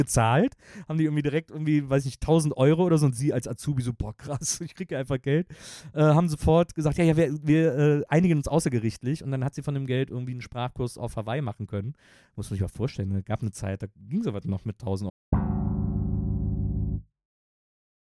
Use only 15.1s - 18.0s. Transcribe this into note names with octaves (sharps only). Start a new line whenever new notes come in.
G#1 C#2 G2 F#3